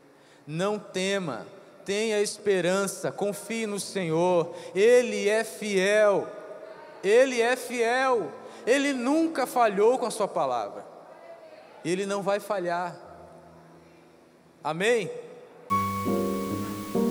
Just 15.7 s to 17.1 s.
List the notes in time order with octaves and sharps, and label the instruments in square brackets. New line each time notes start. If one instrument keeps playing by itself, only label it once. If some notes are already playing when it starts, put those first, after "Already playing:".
Already playing: [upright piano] G2 [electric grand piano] C#6
[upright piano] G3 C#4 F4 A#4
G#2
G3 A#3